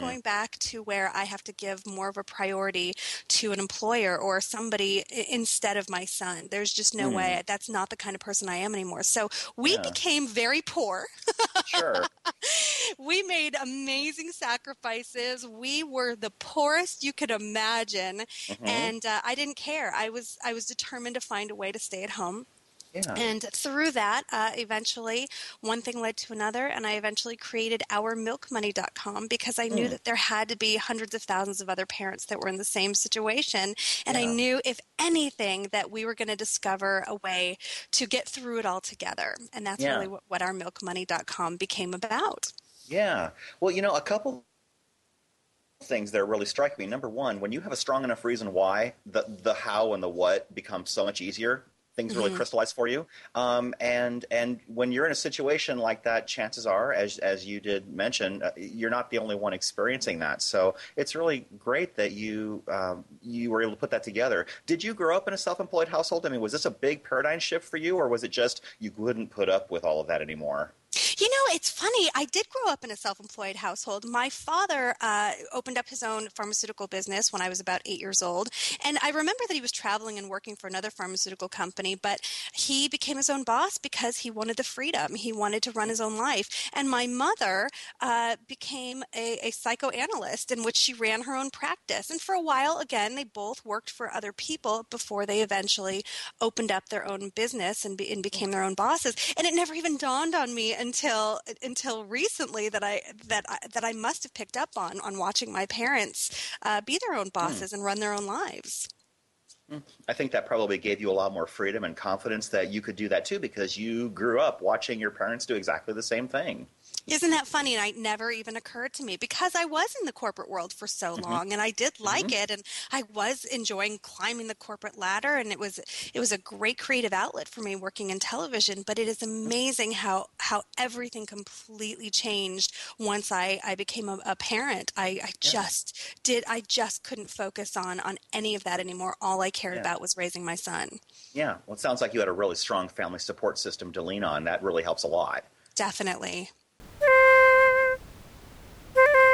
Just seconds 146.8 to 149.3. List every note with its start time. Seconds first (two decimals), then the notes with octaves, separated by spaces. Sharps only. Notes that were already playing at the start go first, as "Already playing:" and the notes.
147.01 D5
147.08 C5
148.96 C5
149.06 D5
149.14 C5